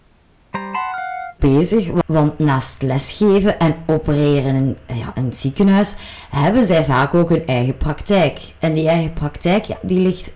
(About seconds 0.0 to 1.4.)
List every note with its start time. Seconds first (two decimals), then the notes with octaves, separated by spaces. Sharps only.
0.54 G3 C5 A#5
0.74 F#5 A5 B5 C6
0.94 F5 F6